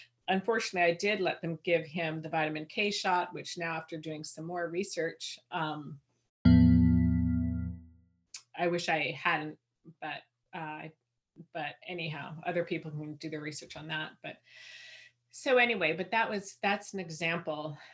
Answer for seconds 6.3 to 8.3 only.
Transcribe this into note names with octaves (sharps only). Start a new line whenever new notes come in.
E2 A2 F3 B3